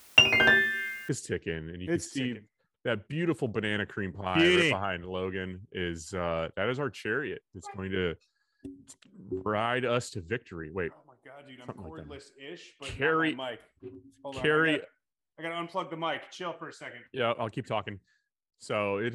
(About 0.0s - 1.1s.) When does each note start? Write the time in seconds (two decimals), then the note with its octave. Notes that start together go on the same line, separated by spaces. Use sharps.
0.18 F7
0.25 D#7
0.33 C7
0.40 G6
0.47 A6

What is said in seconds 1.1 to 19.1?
is ticking, and you It's can see ticking. that beautiful banana cream pie right behind Logan is uh that is our chariot. It's going to ride us to victory. Wait, Oh my god, dude! I'm Something like that. cordless-ish, but Carry- not my. Hold on, carry- I gotta, I gotta unplug the mic. Chill for a second. yeah, I'll keep talking. So it